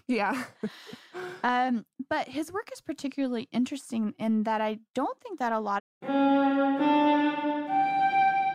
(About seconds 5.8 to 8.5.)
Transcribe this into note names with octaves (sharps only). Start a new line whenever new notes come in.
C#4
D4
G5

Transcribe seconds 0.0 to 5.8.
Yeah. um, but his work is particularly interesting in that I don't think that a lot